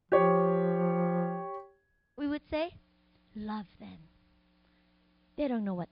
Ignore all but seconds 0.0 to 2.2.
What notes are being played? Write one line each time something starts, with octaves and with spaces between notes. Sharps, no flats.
F3 G4 C#5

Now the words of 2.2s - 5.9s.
we would say? Love them. They don't know what